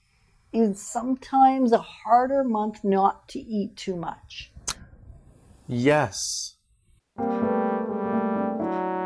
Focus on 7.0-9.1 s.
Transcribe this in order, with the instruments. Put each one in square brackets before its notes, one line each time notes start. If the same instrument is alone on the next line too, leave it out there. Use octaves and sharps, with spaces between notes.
[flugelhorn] G3 [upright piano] A#3 C4
[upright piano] A3 B3
[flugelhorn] G3 [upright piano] G#3
[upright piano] A#3
A3
C4 D4
[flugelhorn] F#3 [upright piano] D4 E4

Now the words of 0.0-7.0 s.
is sometimes a harder month not to eat too much. Yes,